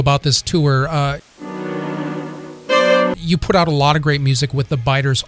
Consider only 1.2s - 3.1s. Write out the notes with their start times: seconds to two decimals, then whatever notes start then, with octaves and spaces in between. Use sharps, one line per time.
1.42 D#3 F#3 B3 D4
2.70 F#3 B3 D4 C5 D5